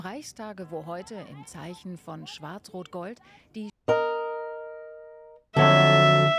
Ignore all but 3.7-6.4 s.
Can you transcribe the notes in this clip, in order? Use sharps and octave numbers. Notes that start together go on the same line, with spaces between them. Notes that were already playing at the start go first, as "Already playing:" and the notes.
A#4 D#5
F2 D3 F3 F#3 A4 E5